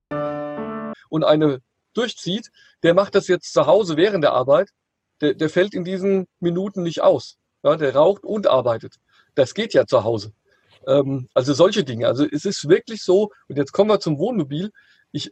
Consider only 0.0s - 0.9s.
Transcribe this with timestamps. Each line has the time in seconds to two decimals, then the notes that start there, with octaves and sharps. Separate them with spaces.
0.11 D3 D5
0.57 A3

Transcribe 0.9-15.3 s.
und eine durchzieht, der macht das jetzt zu Hause während der Arbeit. Der, der fällt in diesen Minuten nicht aus. Ja, der raucht und arbeitet. Das geht ja zu Hause. Ähm, also solche Dinge. Also es ist wirklich so, und jetzt kommen wir zum Wohnmobil. Ich